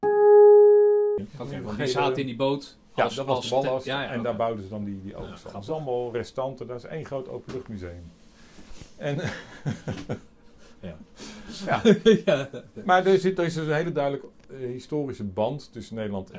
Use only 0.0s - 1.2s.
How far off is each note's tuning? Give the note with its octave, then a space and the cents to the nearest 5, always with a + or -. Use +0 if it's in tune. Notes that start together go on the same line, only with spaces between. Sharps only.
G#4 +0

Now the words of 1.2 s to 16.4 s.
Nu want die zaten in die boot. Ja, als- dat was de ballast. Ja, ja, en daar bouwden ze dan die, die Ja, auto's van. Dat is allemaal restanten. Dat is één groot openluchtmuseum. En, Ja. ja. ja. Maar er, zit, er is dus een hele duidelijke eh, historische band tussen Nederland en...